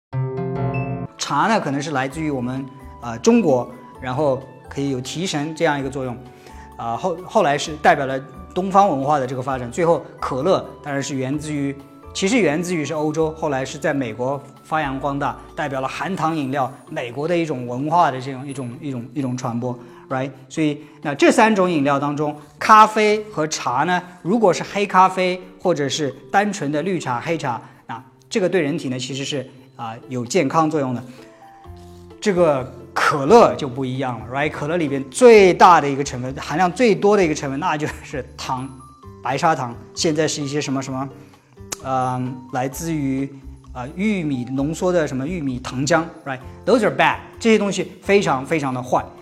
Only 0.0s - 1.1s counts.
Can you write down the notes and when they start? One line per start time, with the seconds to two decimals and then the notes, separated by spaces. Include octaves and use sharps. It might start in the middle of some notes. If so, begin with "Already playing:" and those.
0.13 C3
0.37 F3
0.55 B1
0.74 E7